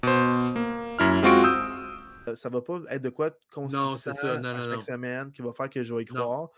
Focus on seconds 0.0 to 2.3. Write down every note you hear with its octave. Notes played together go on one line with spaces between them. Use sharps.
B2 C5
A#3
F#2 E4 F6
G#3 C4 F4 F#4 C#6 D7
D#6 E6 G6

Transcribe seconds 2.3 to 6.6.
Ça ne va pas être de quoi consistant non, ça. Non, non, chaque semaine qui va faire que je vais y croire.